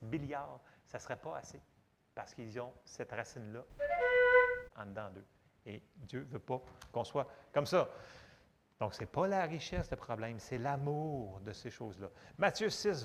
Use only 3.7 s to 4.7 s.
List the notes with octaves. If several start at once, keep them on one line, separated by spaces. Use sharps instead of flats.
D5
F5
B4